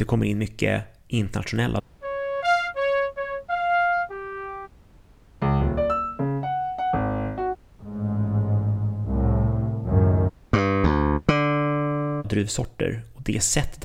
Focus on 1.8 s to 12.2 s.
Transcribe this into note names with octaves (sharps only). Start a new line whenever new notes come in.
C#5
F5
C#5
C#5
F5
G4
C#2
D#1
D5
E6
C#3
F#5
F#5
G#1
F#4
A1 G#2
C2 A2
C#2 F#2 A2 D#3
G2
D2
D3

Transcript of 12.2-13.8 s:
druvsorter och det sättet